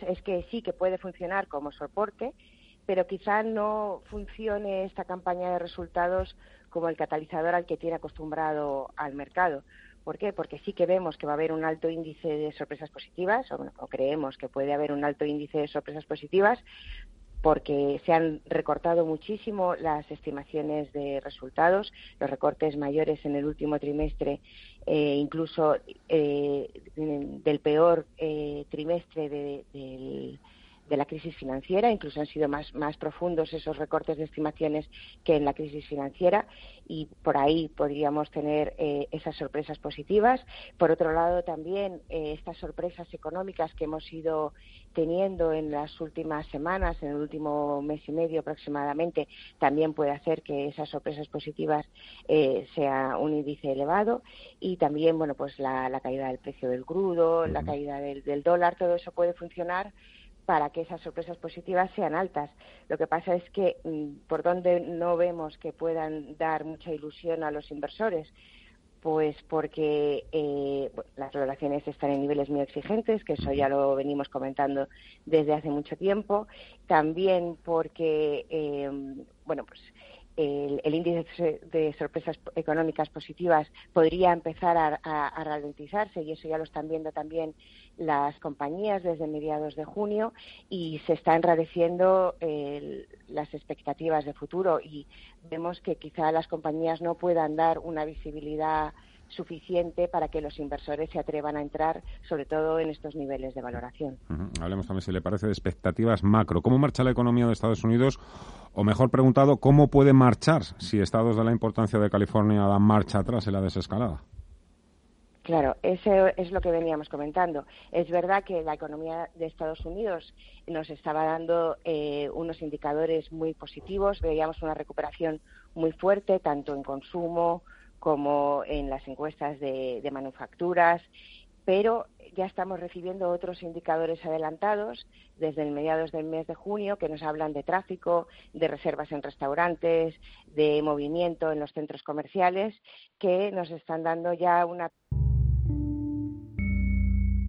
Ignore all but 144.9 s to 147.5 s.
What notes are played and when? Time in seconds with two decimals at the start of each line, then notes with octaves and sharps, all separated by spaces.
145.12 C2 F#2 A#2 C#3
145.66 A2 D4
146.58 A#1 F2 G3 C#7